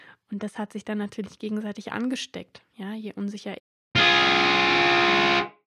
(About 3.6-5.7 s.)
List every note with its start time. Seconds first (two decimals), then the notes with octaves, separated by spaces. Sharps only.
3.96 F4 G#4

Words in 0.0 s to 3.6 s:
Und das hat sich dann natürlich gegenseitig angesteckt. Ja, je unsicher